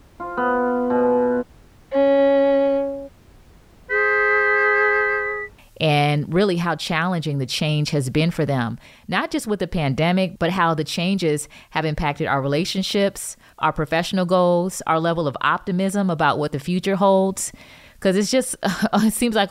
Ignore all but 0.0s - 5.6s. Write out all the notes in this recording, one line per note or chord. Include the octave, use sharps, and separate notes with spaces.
F4
B3
B2
C#4
G#4 C5 B6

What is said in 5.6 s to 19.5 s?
and really how challenging the change has been for them. Not just with the pandemic, but how the changes have impacted our relationships, our professional goals, our level of optimism about what the future holds. Because it's just, it seems like